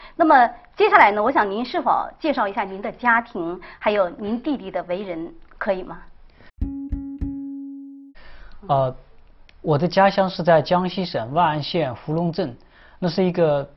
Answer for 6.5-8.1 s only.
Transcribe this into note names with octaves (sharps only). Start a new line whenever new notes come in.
C#4
C#4
C#4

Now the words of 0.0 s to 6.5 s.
那么接下来呢，我想您是否介绍一下您的家庭，还有您弟弟的为人，可以吗？